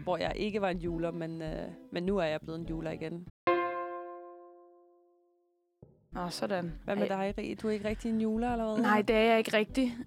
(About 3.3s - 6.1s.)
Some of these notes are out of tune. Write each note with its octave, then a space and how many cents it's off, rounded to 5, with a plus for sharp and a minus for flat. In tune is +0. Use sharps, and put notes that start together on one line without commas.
F4 +0 C5 +15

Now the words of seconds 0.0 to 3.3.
hvor jeg ikke var en juler, men, øh, men nu er jeg blevet en juler igen.